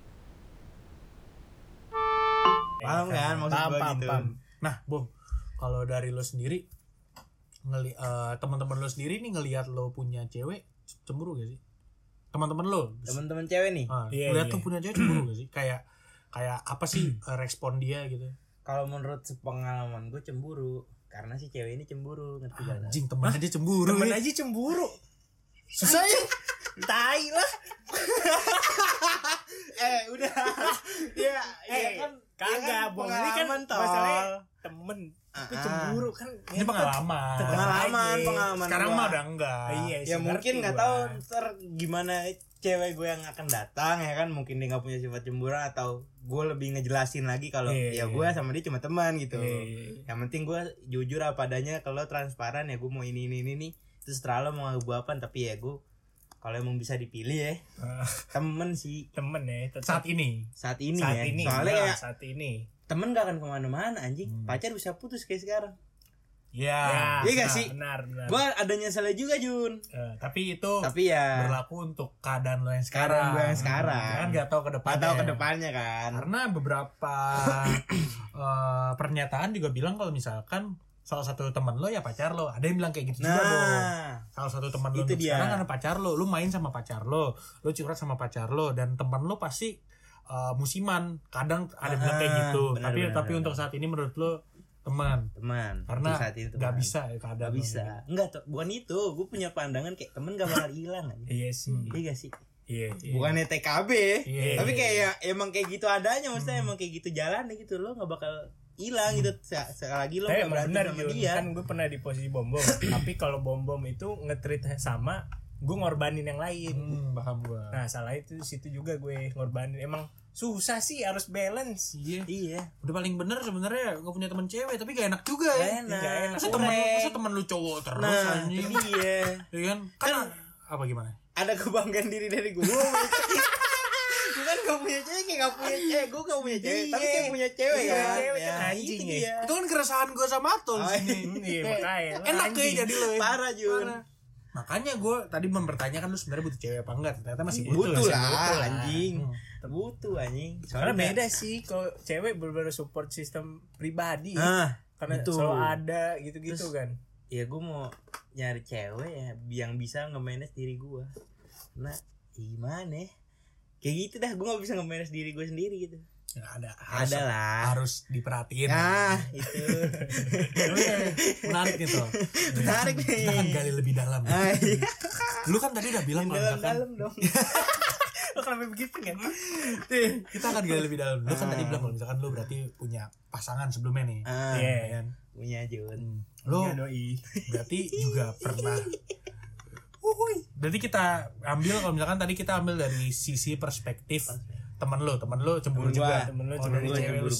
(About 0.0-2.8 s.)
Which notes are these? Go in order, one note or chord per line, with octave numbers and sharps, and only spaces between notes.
A4 D6
C6